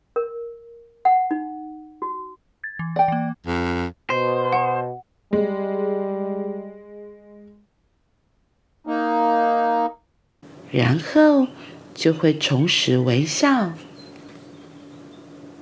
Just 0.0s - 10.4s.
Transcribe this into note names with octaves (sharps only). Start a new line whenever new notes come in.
A#4
F#5
D#4
F#4
G#6 A6
E3
D5 F#5 G5
E3 A#3
F2
B2 C5
F#5
G3 G#3
A#3 D#4